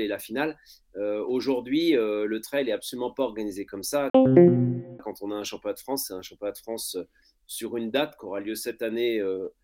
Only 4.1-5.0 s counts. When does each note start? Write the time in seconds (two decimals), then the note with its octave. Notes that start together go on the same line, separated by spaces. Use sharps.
4.14 C4
4.25 C3
4.37 F3
4.48 B2